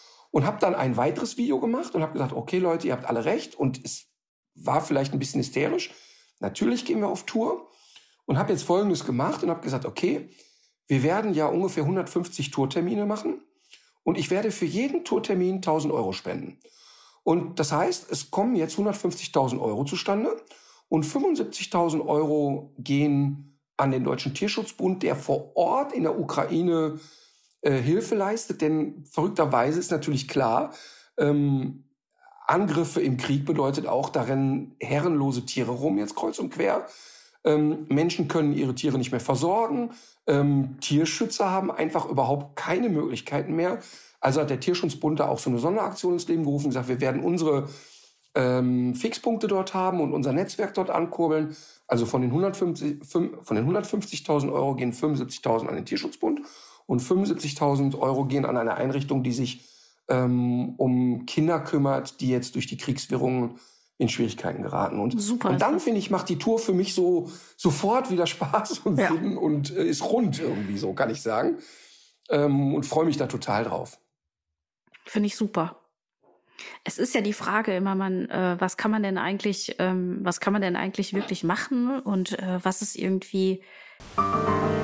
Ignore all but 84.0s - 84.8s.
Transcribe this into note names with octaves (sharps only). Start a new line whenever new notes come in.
G2 D6
D#3 A3 D6
G2 C6
D#3 A3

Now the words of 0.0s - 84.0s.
und habe dann ein weiteres Video gemacht und habe gesagt, okay Leute, ihr habt alle recht und es war vielleicht ein bisschen hysterisch. Natürlich gehen wir auf Tour und habe jetzt Folgendes gemacht und habe gesagt, okay, wir werden ja ungefähr 150 Tourtermine machen und ich werde für jeden Tourtermin 1000 Euro spenden. Und das heißt, es kommen jetzt 150.000 Euro zustande und 75.000 Euro gehen an den Deutschen Tierschutzbund, der vor Ort in der Ukraine äh, Hilfe leistet. Denn verrückterweise ist natürlich klar, ähm, Angriffe im Krieg bedeutet auch, da rennen herrenlose Tiere rum, jetzt kreuz und quer. Ähm, Menschen können ihre Tiere nicht mehr versorgen. Ähm, Tierschützer haben einfach überhaupt keine Möglichkeiten mehr, Also hat der Tierschutzbund da auch so eine Sonderaktion ins Leben gerufen und gesagt, wir werden unsere ähm, Fixpunkte dort haben und unser Netzwerk dort ankurbeln. Also von den 150, von den 150.000 Euro gehen 75.000 an den Tierschutzbund und 75.000 Euro gehen an eine Einrichtung, die sich ähm, um Kinder kümmert, die jetzt durch die Kriegswirrungen in Schwierigkeiten geraten. Und, Super, und dann, finde ich, macht die Tour für mich so sofort wieder Spaß und ja. Sinn und äh, ist rund irgendwie so, kann ich sagen. Ähm, und freue mich da total drauf. Finde ich super. Es ist ja die Frage immer, man, äh, was kann man denn eigentlich, ähm, was kann man denn eigentlich wirklich machen und äh, was ist irgendwie,